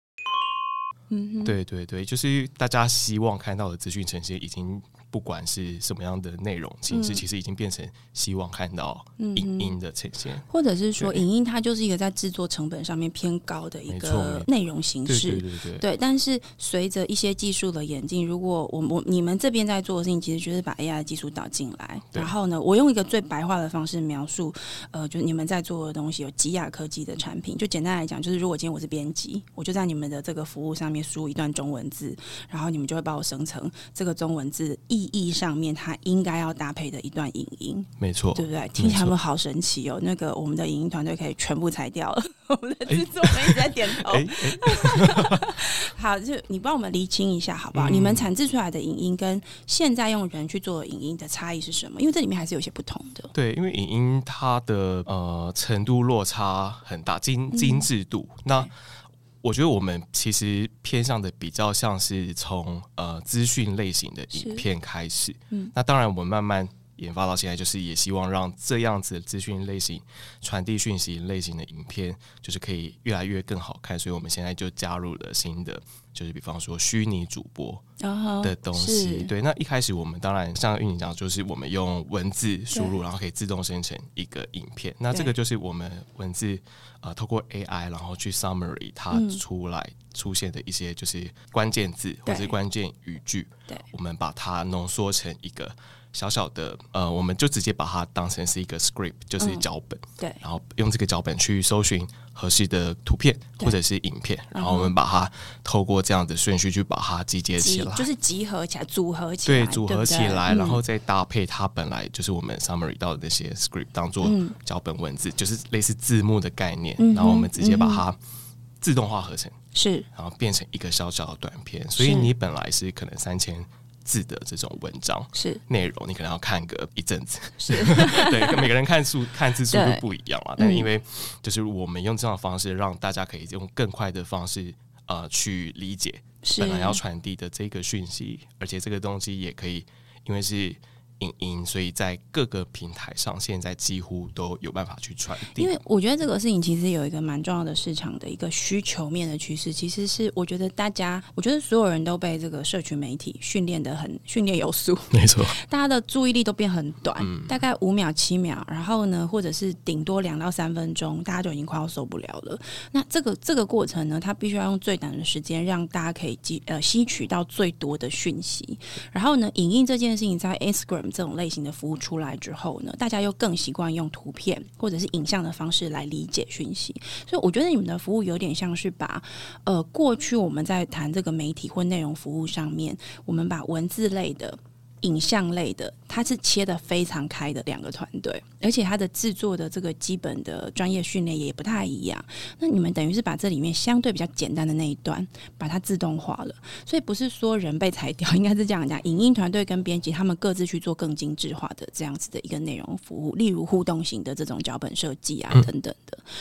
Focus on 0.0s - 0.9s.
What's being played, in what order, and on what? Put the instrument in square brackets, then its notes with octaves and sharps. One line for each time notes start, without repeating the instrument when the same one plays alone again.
[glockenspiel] D#7
C6
C#6
F7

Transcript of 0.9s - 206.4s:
嗯，对对对，就是大家希望看到的资讯呈现已经。不管是什么样的内容形式，其实已经变成希望看到影音的呈现，或者是说影音它就是一个在制作成本上面偏高的一个内容形式。对对对。但是随着一些技术的演进，如果我我你们这边在做的事情，其实就是把 AI 的技术导进来。然后呢，我用一个最白话的方式描述，呃，就是你们在做的东西有吉雅科技的产品。就简单来讲，就是如果今天我是编辑，我就在你们的这个服务上面输入一段中文字，然后你们就会帮我生成这个中文字意义上面，它应该要搭配的一段影音，没错，对不对？听起来们好神奇哦。那个我们的影音团队可以全部裁掉了， 我们的制作人一直在点头。欸欸、好，就你帮我们厘清一下好不好？嗯、你们产制出来的影音跟现在用人去做的影音的差异是什么？因为这里面还是有些不同的。对，因为影音它的呃程度落差很大，精精致度、嗯、那。我觉得我们其实偏向的比较像是从呃资讯类型的影片开始，嗯，那当然我们慢慢研发到现在，就是也希望让这样子的资讯类型传递讯息类型的影片，就是可以越来越更好看，所以我们现在就加入了新的。就是比方说虚拟主播的东西，对。那一开始我们当然像运营讲，就是我们用文字输入，然后可以自动生成一个影片。那这个就是我们文字 呃透过 AI 然后去 summary 它出来出现的一些就是关键字或者是关键语句，对，我们把它浓缩成一个 小小的呃，我们就直接把它当成是一个 script，就是脚本，嗯、对，然后用这个脚本去搜寻合适的图片或者是影片，然后我们把它 透过这样的顺序去把它集结起来，就是集合起来，组合起来，对，组合起来，然后再搭配它本来就是我们 summary 到的那些 script 当做 脚本文字，就是类似字幕的概念，然后我们直接把它自动化合成，是，然后变成一个小小的短片，所以你本来是可能三千。字的这种文章是。内容，你可能要看个一阵子，是。对，跟每个人看书看字速度不一样嘛。但是因为就是我们用这样的方式，让大家可以用更快的方式呃去理解本来要传递的这个讯息，而且这个东西也可以，因为是。影音，所以在各个平台上，现在几乎都有办法去传递。因为我觉得这个事情其实有一个蛮重要的市场的一个需求面的趋势，其实是我觉得大家，我觉得所有人都被这个社群媒体训练的很训练有素，没错， 大家的注意力都变很短，嗯、大概五秒、七秒，然后呢，或者是顶多两到三分钟，大家就已经快要受不了了。那这个这个过程呢，它必须要用最短的时间，让大家可以吸呃吸取到最多的讯息。然后呢，影音这件事情在 Instagram。这种类型的服务出来之后呢，大家又更习惯用图片或者是影像的方式来理解讯息，所以我觉得你们的服务有点像是把呃过去我们在谈这个媒体或内容服务上面，我们把文字类的。影像类的，它是切得非常开的两个团队，而且它的制作的这个基本的专业训练也不太一样。那你们等于是把这里面相对比较简单的那一段，把它自动化了，所以不是说人被裁掉，应该是这样讲。影音团队跟编辑他们各自去做更精致化的这样子的一个内容服务，例如互动型的这种脚本设计啊等等的。